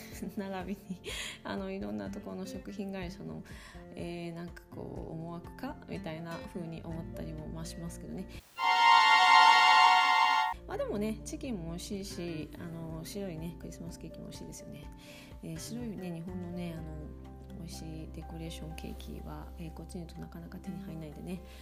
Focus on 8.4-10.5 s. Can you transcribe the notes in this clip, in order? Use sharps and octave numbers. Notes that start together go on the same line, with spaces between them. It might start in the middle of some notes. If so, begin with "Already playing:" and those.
F#5 A5 A#5 C6 C#6 F6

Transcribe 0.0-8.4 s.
並びにあのいろんなところの食品会社の、えー、なんかこう思惑かみたいな風に思ったりもまあしますけどね。